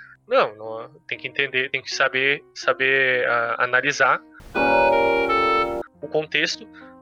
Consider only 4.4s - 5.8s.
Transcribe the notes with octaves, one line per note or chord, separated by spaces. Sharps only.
A#2 G3 A#3 C#4 B4
A#4
A4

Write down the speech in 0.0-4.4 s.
Não, não tem que entender, tem que saber, saber uh, analisar